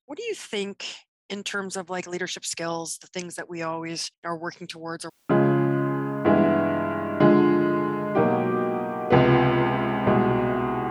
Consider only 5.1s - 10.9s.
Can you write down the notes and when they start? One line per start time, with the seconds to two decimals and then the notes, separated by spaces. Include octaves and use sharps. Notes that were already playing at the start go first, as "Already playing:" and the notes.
5.29 C#3 F3 G#3
6.25 G2 E3 G#3 B3 E4
7.20 D3 F3 G#3
8.15 B2 F#3 A#3 D#4 G4
9.10 C#2 C3 F3 G#3 B3
10.06 C2 B2 G#3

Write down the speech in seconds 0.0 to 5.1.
What do you think in terms of like leadership skills, the things that we always are working towards or